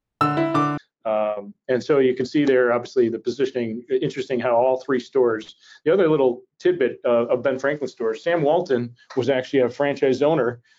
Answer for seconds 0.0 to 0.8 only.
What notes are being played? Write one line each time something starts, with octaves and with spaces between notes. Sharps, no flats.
D3 E6
E4
D3 D6